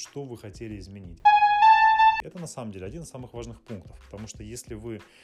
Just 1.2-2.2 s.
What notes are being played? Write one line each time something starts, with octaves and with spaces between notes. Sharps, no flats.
G#5
A5
A5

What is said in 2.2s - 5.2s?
Это на самом деле один из самых важных пунктов, потому что если вы